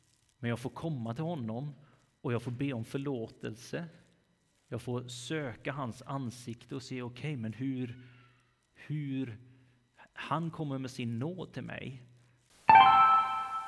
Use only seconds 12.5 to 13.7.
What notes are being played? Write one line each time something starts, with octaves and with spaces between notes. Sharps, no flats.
A5
G5
C6
E6